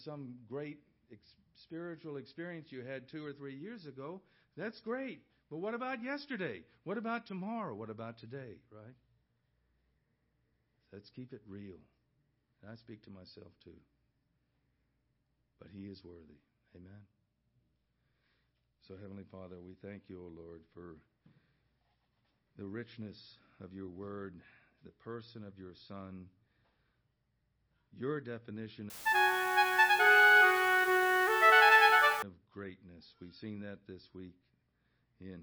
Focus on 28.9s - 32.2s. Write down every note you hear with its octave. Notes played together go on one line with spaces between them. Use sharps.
A5
F#4 G#5
G#5
A5
G#5
G#4 F#5
F#4
F#4
A4
E5
F#5
G#5
A5
G#5
F#5
D5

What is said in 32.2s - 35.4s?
of greatness. We've seen that this week in